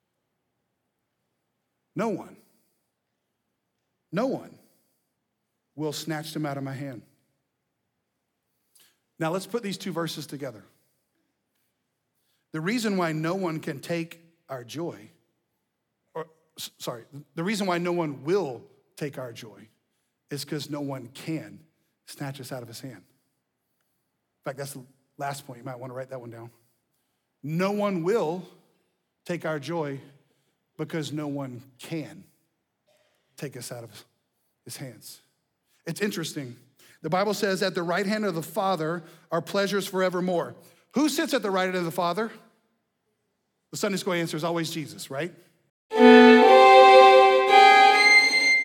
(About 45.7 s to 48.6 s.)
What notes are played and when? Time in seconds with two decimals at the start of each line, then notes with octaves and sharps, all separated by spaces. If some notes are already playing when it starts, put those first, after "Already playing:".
45.94 B3 A4
46.46 G4 C5
47.50 G#4 G5
47.98 C7